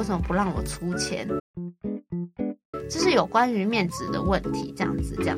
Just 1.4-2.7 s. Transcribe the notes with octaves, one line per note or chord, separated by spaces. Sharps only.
F3
G#3 B3 D4
F3
G#3 B3 D4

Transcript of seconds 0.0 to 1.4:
为什么不让我出钱？